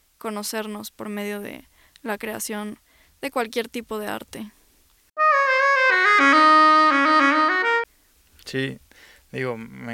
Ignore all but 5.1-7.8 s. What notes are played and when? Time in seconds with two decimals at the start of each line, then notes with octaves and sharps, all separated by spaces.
5.19 D#5
5.34 C#5
5.48 C5
5.62 C#5
5.76 C5
5.91 F#4
6.06 G#4
6.20 C#4
6.33 D#4
6.92 C#4
7.06 D#4
7.20 C#4
7.34 D#4
7.49 F#4
7.64 A#4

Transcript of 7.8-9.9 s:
Sí, digo, me